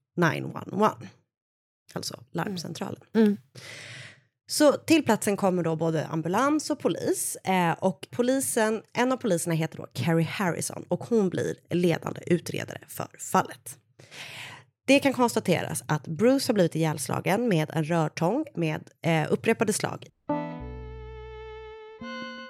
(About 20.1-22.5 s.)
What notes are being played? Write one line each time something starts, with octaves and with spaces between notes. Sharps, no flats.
E3 B3 D4 E5
B1 A4
A#3 C5 F#6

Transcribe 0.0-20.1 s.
911. Alltså larmcentralen. Så till platsen kommer då både ambulans och polis. Eh, och polisen, en av poliserna heter då Carrie Harrison och hon blir ledande utredare för fallet. Det kan konstateras att Bruce har blivit ihjälslagen med en rörtång med eh, upprepade slag